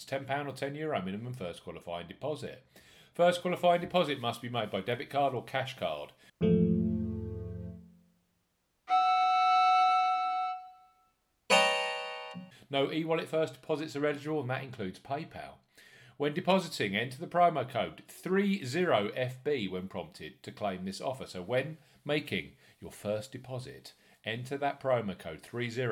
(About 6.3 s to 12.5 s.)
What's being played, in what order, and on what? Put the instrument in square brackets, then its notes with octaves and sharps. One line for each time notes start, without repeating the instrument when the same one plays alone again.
[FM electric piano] E2 G#2 F3 A3
[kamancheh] F#5 E6
[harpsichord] B4 C#5 D#5 G5 A5 A#5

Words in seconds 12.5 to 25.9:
No e wallet first deposits are eligible, and that includes PayPal. When depositing, enter the promo code 30FB when prompted to claim this offer. So, when making your first deposit, enter that promo code 30